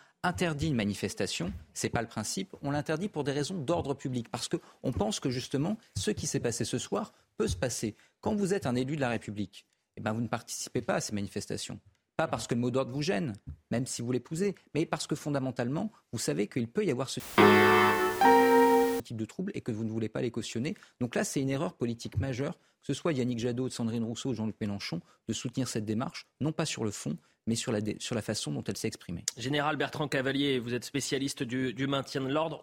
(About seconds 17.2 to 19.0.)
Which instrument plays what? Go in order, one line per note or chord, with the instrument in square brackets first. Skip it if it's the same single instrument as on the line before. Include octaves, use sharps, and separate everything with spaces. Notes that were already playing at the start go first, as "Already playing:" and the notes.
[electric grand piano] G#2 [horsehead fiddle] F#4 A4
[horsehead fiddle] C4 A#4 [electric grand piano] G5 A#5